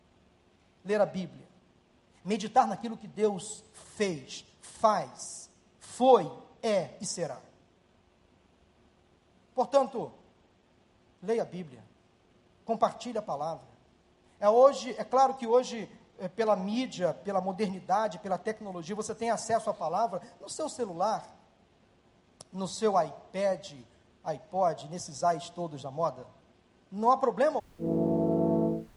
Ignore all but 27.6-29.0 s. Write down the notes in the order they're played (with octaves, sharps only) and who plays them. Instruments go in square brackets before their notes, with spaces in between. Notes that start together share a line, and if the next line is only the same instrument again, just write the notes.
[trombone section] F#2 E3 A3